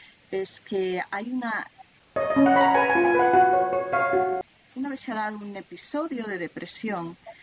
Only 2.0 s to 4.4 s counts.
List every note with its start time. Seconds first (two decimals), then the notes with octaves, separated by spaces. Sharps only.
2.16 C#5 D#5
2.30 D#5
2.36 C#4
2.46 F#5
2.55 C#5 B5
2.61 A#5
2.74 B4 G#5
2.90 G#5
2.95 F4
3.05 G#5
3.15 B4 F#5
3.33 F#4 F#5
3.53 C#5
3.73 C#5
3.92 C#5 F5
4.13 F#4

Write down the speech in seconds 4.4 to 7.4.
una vez se ha dado un episodio de depresión,